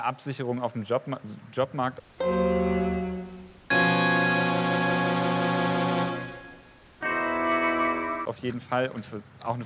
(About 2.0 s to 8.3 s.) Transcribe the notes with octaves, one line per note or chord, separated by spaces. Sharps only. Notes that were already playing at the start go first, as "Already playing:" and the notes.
D#2 F#3 C5
B2 F3 C#4 G#6 D#7
E2 D#4 E4 F#4 C5 D6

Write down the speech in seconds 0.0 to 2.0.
Absicherung auf dem Job, Jobmarkt